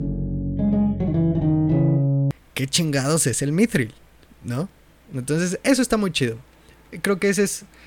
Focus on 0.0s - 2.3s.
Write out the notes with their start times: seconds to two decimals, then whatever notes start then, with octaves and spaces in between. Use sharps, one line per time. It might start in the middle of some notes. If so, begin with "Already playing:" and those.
Already playing: F#1 F#2 D3
0.59 G#3
0.73 G#3
1.00 F#3
1.07 D#3
1.14 E3
1.35 E3
1.42 D#3
1.69 C#3 E3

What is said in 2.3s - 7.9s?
¿qué chingados es el Mithril? ¿No? Entonces, eso está muy chido. Creo que ese es